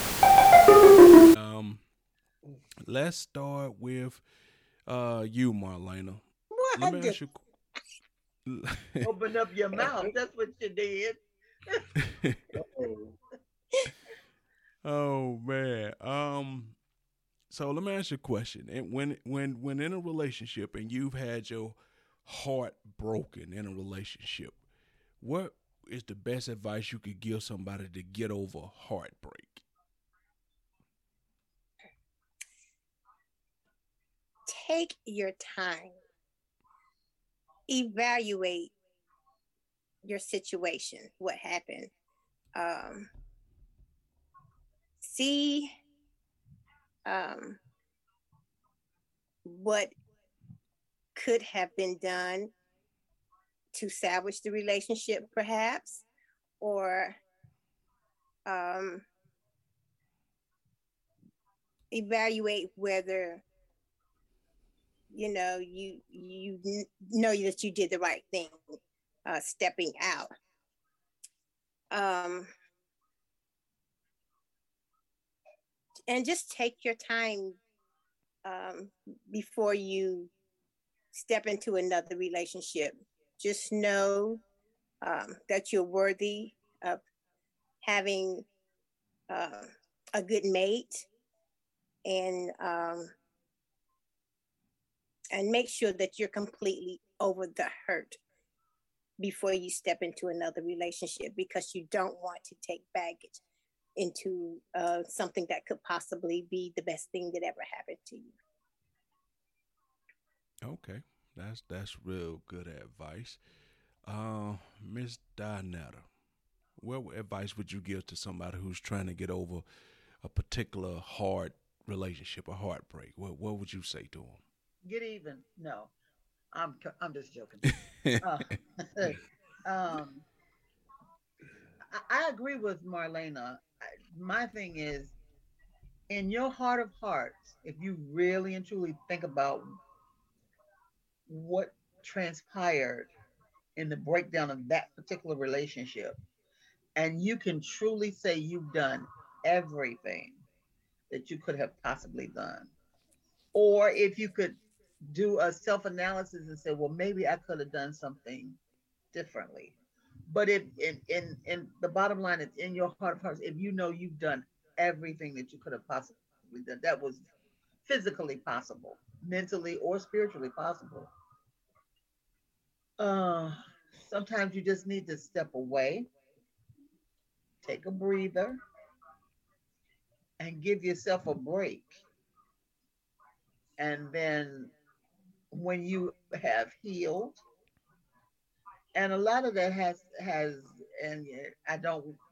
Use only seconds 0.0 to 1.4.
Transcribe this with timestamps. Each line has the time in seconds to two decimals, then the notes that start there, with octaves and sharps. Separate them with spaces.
0.23 G5
0.38 G5
0.53 F5
0.68 G#4
0.83 G4
0.98 F4
1.13 E4